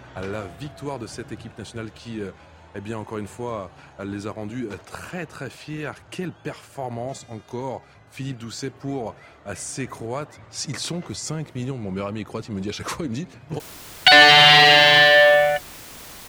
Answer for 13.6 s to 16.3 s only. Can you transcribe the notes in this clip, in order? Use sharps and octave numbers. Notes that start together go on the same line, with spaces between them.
D5 F#5